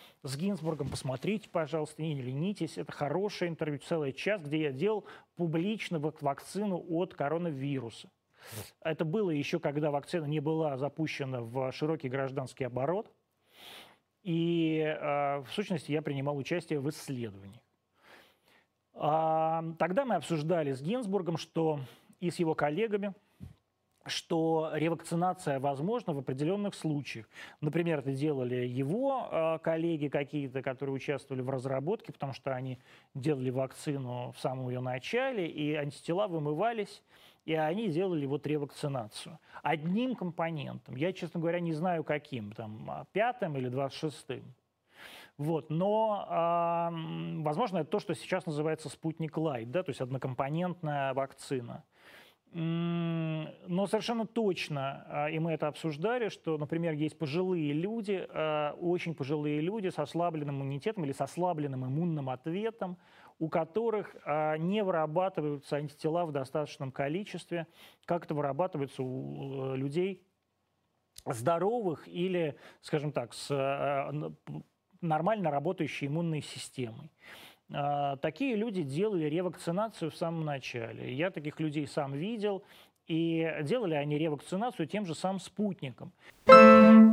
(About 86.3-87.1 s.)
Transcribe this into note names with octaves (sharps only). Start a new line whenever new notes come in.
A3 C5 E6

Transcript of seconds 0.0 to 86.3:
с Гинзбургом. Посмотрите, пожалуйста, не ленитесь. Это хорошее интервью, целый час, где я делал публично вакцину от коронавируса. Это было еще, когда вакцина не была запущена в широкий гражданский оборот. И, в сущности, я принимал участие в исследовании. А, тогда мы обсуждали с Гинзбургом, что и с его коллегами, что ревакцинация возможна в определенных случаях. Например, это делали его э, коллеги какие-то, которые участвовали в разработке, потому что они делали вакцину в самом ее начале, и антитела вымывались, и они делали вот ревакцинацию. Одним компонентом, я, честно говоря, не знаю каким, там, пятым или двадцать шестым. Вот. Но, э, возможно, это то, что сейчас называется спутник Лайт, да, то есть однокомпонентная вакцина. Но совершенно точно, а, и мы это обсуждали, что, например, есть пожилые люди, а, очень пожилые люди с ослабленным иммунитетом или с ослабленным иммунным ответом, у которых не вырабатываются антитела в достаточном количестве, как это вырабатывается у э, людей здоровых или, скажем так, с нормально работающей иммунной системой. А, такие люди делали ревакцинацию в самом начале. Я таких людей сам видел. И делали они ревакцинацию тем же самым спутником.